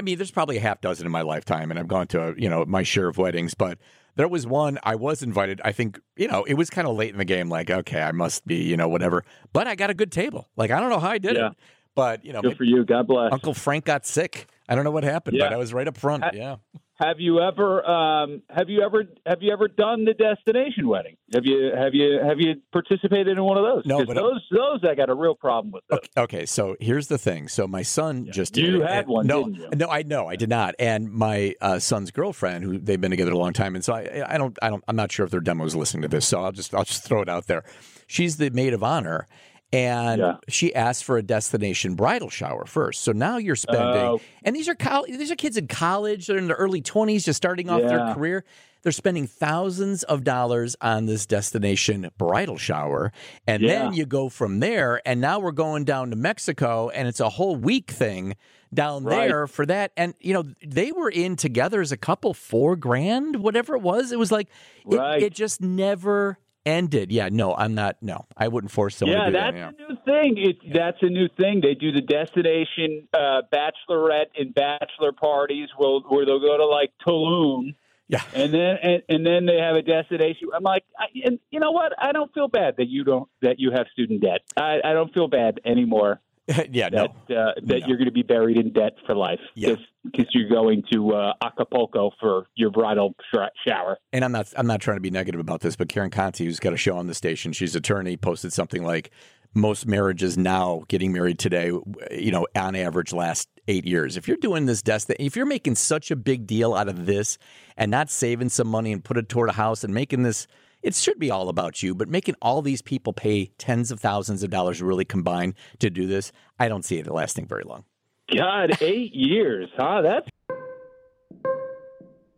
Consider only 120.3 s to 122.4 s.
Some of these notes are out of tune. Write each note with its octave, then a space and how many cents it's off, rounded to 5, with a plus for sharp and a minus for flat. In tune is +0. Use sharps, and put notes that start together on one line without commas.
C5 -30
C5 +15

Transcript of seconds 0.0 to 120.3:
mean, there's probably a half dozen in my lifetime, and I've gone to you know my share of weddings, but there was one I was invited. I think you know it was kind of late in the game. Like, okay, I must be you know whatever, but I got a good table. Like, I don't know how I did Yeah. it, but you know, Good for you. God bless. Uncle Frank got sick. I don't know what happened, but I was right up front. I- yeah. Have you ever um, have you ever have you ever done the destination wedding? Have you have you have you participated in one of those? No, but- those those I got a real problem with those. Okay, okay, so here's the thing. So my son just You did had one, no, didn't you? no, I know I did not. And my uh, son's girlfriend, who they've been together a long time, and so I, I don't, I don't, I'm not sure if their demo is listening to this. So I'll just, I'll just throw it out there. She's the maid of honor. And Yeah. she asked for a destination bridal shower first. So now you're spending, Oh. and these are col- these are kids in college. They're in their early 20s, just starting off their career. They're spending thousands of dollars on this destination bridal shower, and Yeah. then you go from there. And now we're going down to Mexico, and it's a whole week thing down Right. there for that. And you know they were in together as a couple, four grand, whatever it was. It was like it, it just never ended. Yeah, no, I'm not. No, I wouldn't force someone Yeah, to do that's that. a new thing. It's that's a new thing. They do the destination uh, bachelorette and bachelor parties where, where they'll go to like Tulum. Yeah. and then and, and then they have a destination. I'm like, I, and you know what? I don't feel bad that you don't that you have student debt. I, I don't feel bad anymore yeah, that no. uh, that No. you're going to be buried in debt for life Yeah. because you're going to uh, Acapulco for your bridal shower. and I'm not I'm not trying to be negative about this, but Karen Conti, who's got a show on the station, she's attorney, posted something like most marriages now getting married today, you know, on average last eight years. If you're doing this desti- if you're making such a big deal out of this and not saving some money and put it toward a house and making this it should be all about you, but making all these people pay tens of thousands of dollars really combined to do this, I don't see it lasting very long. God, eight years, huh? That's